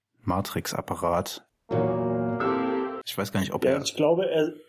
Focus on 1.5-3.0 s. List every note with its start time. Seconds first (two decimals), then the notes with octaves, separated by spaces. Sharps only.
1.71 E2 A#2 F#3 A#3 F#4 C#5
2.40 C4 E4 G4 A4 D6 E6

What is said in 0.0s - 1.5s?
Matrix-Apparat.